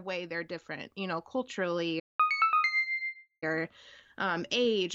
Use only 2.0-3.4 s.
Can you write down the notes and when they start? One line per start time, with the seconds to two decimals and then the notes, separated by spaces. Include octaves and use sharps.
2.20 D#6
2.31 C#7
2.42 E6
2.53 D#6
2.64 C7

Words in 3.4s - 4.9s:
or um, age,